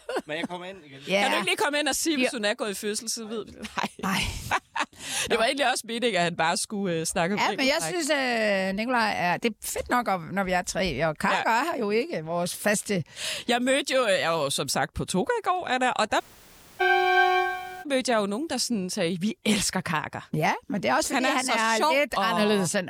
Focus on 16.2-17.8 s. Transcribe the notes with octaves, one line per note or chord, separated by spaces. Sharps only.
F#4 G5